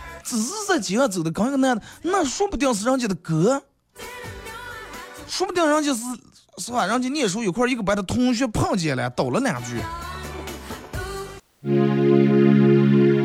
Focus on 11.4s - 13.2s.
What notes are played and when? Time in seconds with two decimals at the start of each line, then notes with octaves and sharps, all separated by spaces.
11.62 C#3 G#3 F4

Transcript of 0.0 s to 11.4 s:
只是在街上走的刚一个男的，那说不定是人家的哥，说不定人家是。是吧？人家念书一块，一个班的同学碰见了，叨了两句，